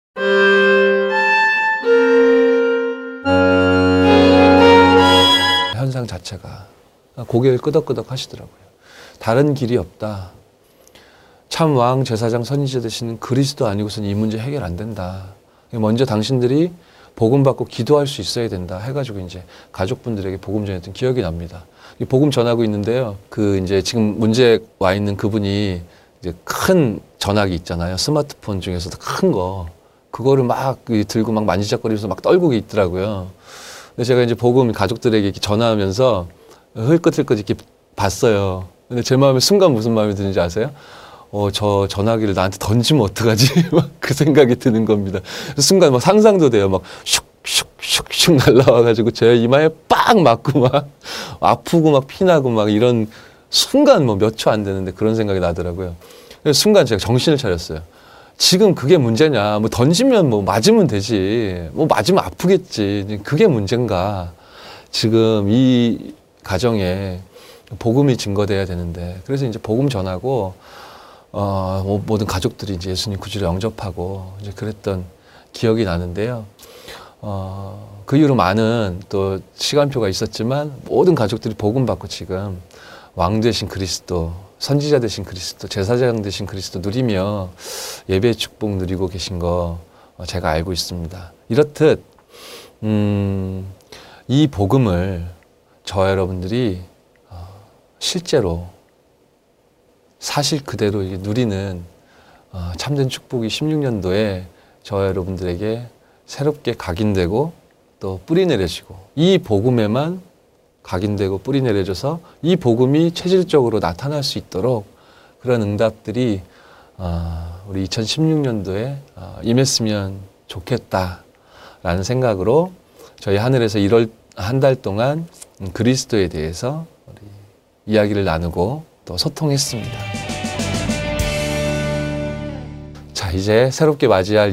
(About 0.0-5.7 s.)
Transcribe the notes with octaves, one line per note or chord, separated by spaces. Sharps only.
G3 C5
A5
C4 A#4
F#2 C#4 F6
B3 G#4
A#4
B5 G#6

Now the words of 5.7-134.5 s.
현상 자체가 고개를 끄덕끄덕 하시더라고요. 다른 길이 없다. 참왕 제사장 선지자 되시는 그리스도 아니고서는 이 문제 해결 안 된다. 먼저 당신들이 복음 받고 기도할 수 있어야 된다 해가지고 이제 가족분들에게 복음 전했던 기억이 납니다. 이 복음 전하고 있는데요. 그 이제 지금 문제 와 있는 그분이 이제 큰 전화기 있잖아요. 스마트폰 중에서도 큰 거. 그거를 막 들고 막 만지작거리면서 막 떨고 있더라고요. 근데 제가 이제 복음 가족들에게 전화하면서 흘끗흘끗 이렇게 봤어요. 근데 제 마음에 순간 무슨 마음이 드는지 아세요? 어, 저 전화기를 나한테 던지면 어떡하지? 막그 생각이 드는 겁니다. 순간 막 상상도 돼요. 막슉슉슉슉 날라와가지고 제 이마에 빡 맞고 막 아프고 막 피나고 막 이런 순간 뭐몇초안 되는데 그런 생각이 나더라고요. 순간 제가 정신을 차렸어요. 지금 그게 문제냐. 뭐 던지면 뭐 맞으면 되지. 뭐 맞으면 아프겠지. 그게 문제인가. 지금 이 가정에 복음이 증거돼야 되는데. 그래서 이제 복음 전하고, 어, 뭐 모든 가족들이 이제 예수님 구주를 영접하고 이제 그랬던 기억이 나는데요. 어, 그 이후로 많은 또 시간표가 있었지만 모든 가족들이 복음 받고 지금 왕 되신 그리스도, 선지자 되신 그리스도, 제사장 되신 그리스도 누리며 예배의 축복 누리고 계신 거 어, 제가 알고 있습니다. 이렇듯 음, 이 복음을 저 여러분들이 어, 실제로 사실 그대로 누리는 어, 참된 축복이 16년도에 저 여러분들에게 새롭게 각인되고 또 뿌리 내려지고 이 복음에만 각인되고 뿌리 내려져서 이 복음이 체질적으로 나타날 수 있도록 그런 응답들이 어, 우리 2016년도에 어, 임했으면 좋겠다라는 생각으로 저희 하늘에서 1월 한달 동안 음, 그리스도에 대해서 이야기를 나누고 또 소통했습니다. 이제 새롭게 맞이할